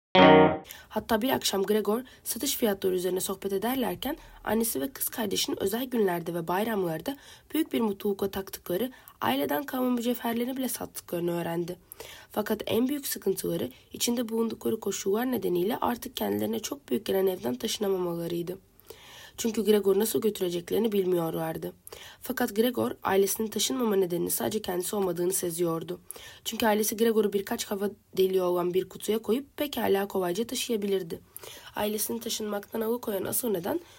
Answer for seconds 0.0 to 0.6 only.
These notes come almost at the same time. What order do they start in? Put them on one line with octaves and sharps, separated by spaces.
F#3 F#2 D#3